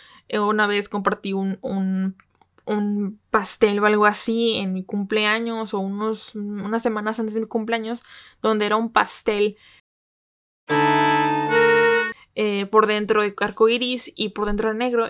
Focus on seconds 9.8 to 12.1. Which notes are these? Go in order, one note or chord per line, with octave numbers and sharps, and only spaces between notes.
D2 D#4 E4 A5
A3 F#4 A#4